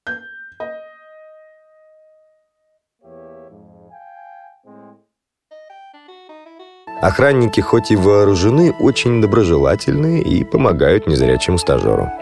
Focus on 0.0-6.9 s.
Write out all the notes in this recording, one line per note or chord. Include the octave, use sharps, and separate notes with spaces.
G6
D#5
E2 A#3 G4 C#5 E5
F2 G#2
F5 G5 G#5
A2 G#3 C4
D#5
G5
D4
F#4
D#4
E4
F#4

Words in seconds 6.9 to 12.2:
Охранники, хоть и вооружены, очень доброжелательные и помогают незрячему стажеру.